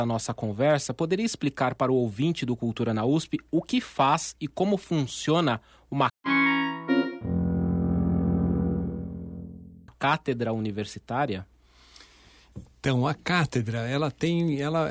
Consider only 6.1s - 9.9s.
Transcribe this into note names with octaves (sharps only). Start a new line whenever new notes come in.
E3 C#4 C6 C#6
A#5
C4 C#4 F4 A#4
F1 C#2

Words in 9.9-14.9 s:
cátedra universitária? Então, a cátedra, ela tem, ela,